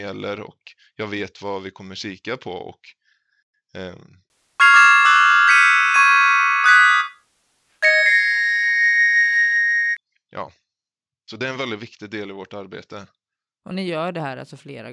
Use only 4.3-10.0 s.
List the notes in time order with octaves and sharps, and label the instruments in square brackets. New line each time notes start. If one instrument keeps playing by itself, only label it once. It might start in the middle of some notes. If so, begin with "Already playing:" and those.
[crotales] C#6 F6 G#6 C7 F7
D6 F6 G#6 A6 E7
D6 E6 F#6 F#7
G6 B6 C#7 D#7
C#6 G#6 D#7
D#6 F#6 G#6 B6
[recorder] D#5 [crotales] G#6 A#6 C#7
[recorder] A#6 [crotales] C7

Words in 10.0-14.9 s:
ja, så det är en väldigt viktig del i vårt arbete. Och ni gör det här alltså flera